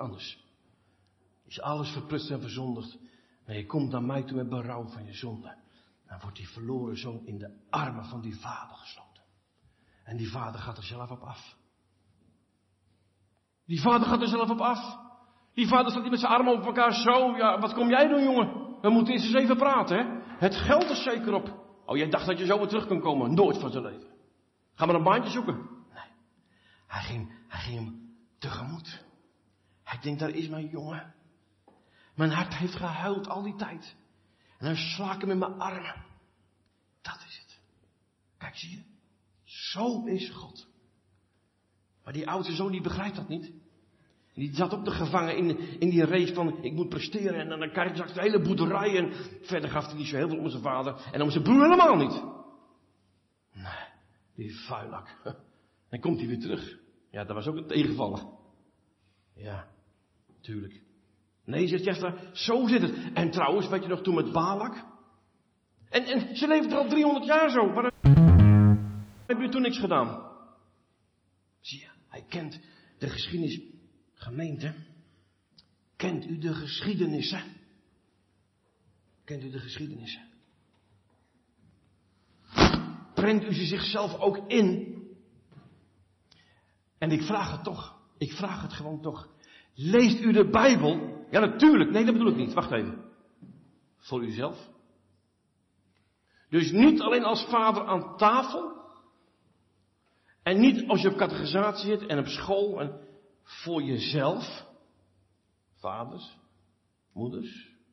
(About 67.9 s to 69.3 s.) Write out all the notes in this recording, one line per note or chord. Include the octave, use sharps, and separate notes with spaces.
C#3
E3
F2
G#2